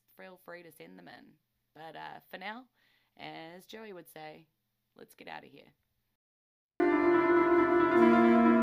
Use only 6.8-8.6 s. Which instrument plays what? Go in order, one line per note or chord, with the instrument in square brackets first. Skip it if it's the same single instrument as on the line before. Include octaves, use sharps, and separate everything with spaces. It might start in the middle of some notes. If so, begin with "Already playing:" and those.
Already playing: [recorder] D4 [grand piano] F4 G4
[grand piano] E4
F4
E4
F4
E4
F4
E4
F4
E4
[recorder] A#3 [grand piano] F4
[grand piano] E4
F4
E4
F4
E4